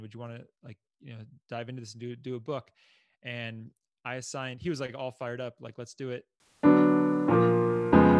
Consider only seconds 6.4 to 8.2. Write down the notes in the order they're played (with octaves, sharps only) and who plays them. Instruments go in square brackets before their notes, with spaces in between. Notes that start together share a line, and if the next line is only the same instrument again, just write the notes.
[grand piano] D3 F#3 B3 D4
A#2 F3 A#3
F2 C#3 F3 G#3 B3